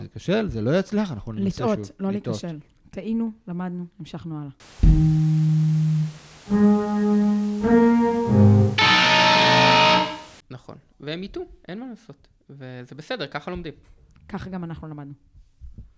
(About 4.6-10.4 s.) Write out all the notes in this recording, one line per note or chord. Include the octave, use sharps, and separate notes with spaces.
D#3
G#3
A#3
G#2 C3
D#4 A4